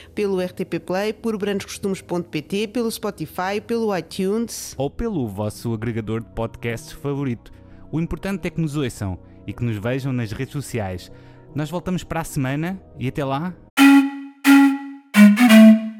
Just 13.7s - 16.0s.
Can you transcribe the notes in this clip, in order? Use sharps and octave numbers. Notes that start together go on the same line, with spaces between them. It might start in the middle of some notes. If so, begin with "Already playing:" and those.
C#4
C#4
G#3
B3
A3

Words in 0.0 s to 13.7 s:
pelo RTP Play, por brandoscostumes.pt, pelo Spotify, pelo iTunes ou pelo vosso agregador de podcasts favorito. O importante é que nos ouçam e que nos vejam nas redes sociais. Nós voltamos para a semana e até lá,